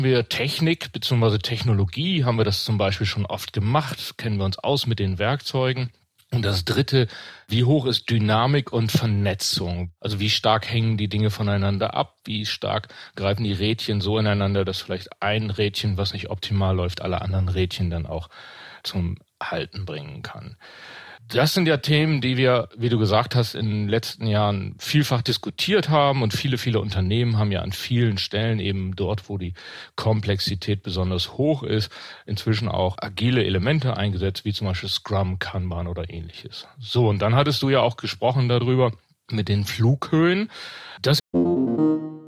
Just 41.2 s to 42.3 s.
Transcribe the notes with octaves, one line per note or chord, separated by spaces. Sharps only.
F2
F3
C3
A#2
D#3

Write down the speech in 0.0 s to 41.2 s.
wir Technik bzw. Technologie? Haben wir das zum Beispiel schon oft gemacht? Kennen wir uns aus mit den Werkzeugen? Und das dritte, wie hoch ist Dynamik und Vernetzung? Also wie stark hängen die Dinge voneinander ab? Wie stark greifen die Rädchen so ineinander, dass vielleicht ein Rädchen, was nicht optimal läuft, alle anderen Rädchen dann auch zum Halten bringen kann. Das sind ja Themen, die wir, wie du gesagt hast, in den letzten Jahren vielfach diskutiert haben und viele, viele Unternehmen haben ja an vielen Stellen eben dort, wo die Komplexität besonders hoch ist, inzwischen auch agile Elemente eingesetzt, wie zum Beispiel Scrum, Kanban oder ähnliches. So, und dann hattest du ja auch gesprochen darüber, mit den Flughöhen. Das